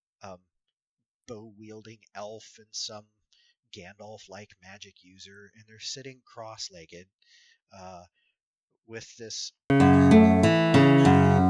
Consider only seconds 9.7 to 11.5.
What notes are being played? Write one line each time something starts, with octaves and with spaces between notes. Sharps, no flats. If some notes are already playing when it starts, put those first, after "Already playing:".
Already playing: C#3
F#2
A3
E3
C#3
F#2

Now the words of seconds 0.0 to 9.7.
um, bow wielding elf and some Gandalf like magic user, and they're sitting cross legged, uh, with this